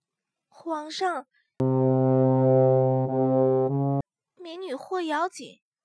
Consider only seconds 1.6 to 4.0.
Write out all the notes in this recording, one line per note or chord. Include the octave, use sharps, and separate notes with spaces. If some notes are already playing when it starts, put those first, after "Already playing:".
Already playing: C3
C3
C#3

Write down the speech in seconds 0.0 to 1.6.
皇上，